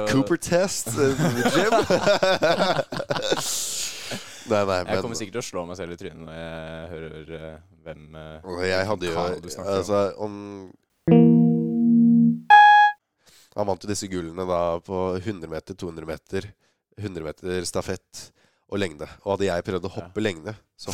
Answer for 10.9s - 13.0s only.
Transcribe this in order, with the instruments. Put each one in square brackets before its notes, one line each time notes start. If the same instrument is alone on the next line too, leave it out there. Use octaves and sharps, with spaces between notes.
[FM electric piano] E3 A#3
[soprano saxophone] G#5